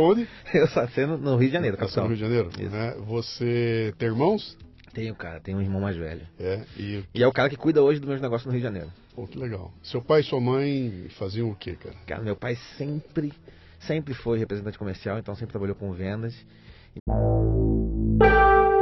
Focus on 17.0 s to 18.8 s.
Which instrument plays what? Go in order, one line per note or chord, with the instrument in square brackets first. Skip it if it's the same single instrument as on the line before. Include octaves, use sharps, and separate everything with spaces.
[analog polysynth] A1
[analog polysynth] G4 [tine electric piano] A4 G5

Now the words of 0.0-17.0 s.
onde? eu nasci no, no Rio de Janeiro, Nasceu no Rio de Janeiro? Né? Você tem irmãos? Tenho, cara, tenho um irmão mais velho. É, e... e é o cara que cuida hoje dos meus negócios no Rio de Janeiro. Pô, que legal. Seu pai e sua mãe faziam o quê, cara? Cara, meu pai sempre, sempre foi representante comercial, então sempre trabalhou com vendas. E